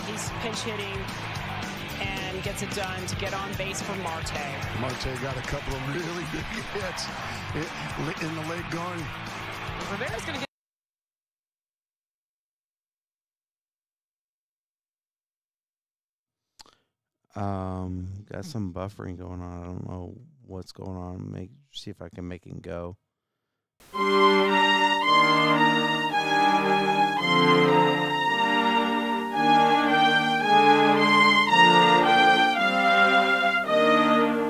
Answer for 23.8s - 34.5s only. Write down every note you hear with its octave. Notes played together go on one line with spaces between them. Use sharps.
G3 D4 C6
A#5
D#3 A#3 D4 C6
A#5
D#3 G3 D4 G#5
G#5
D3 F3 C4 C6
A#5
G3 A#3 D4
D#3 A#3 D4 G#5
G5
D3 G#3 D4 G#5
C6
D3 F3 A#3 D4 A#5
G5
G3 C4 F5
D#3 A#3 D4 D#5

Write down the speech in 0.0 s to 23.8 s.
He's pinch hitting and gets it done to get on base for Marte. Marte got a couple of really big hits in the late going. Rivera's going to get Um, got some buffering going on. I don't know what's going on. Make see if I can make it go.